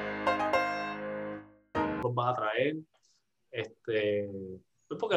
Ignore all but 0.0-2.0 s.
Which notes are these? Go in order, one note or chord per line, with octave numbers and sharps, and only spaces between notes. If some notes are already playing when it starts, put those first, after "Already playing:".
Already playing: G#1 G#2 G#3
C5 F5
D#5 G#5
C5 F5
F1 D#2 D#3 G#3 A#4 D#5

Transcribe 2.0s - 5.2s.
los vas a traer? Este, pues porque